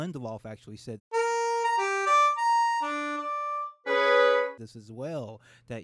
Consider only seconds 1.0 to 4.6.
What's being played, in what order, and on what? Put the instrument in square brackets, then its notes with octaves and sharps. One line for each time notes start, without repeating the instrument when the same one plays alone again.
[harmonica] A#4
A#5
G4
D5
A#5
D4
D5
[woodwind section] C#4 G#4 B4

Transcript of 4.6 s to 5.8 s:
this as well that